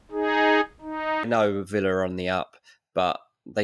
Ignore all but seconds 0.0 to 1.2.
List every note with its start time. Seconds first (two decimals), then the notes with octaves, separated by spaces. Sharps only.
0.12 D#4 G#4
0.82 D#4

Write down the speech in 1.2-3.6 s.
know Villa are on the up, but they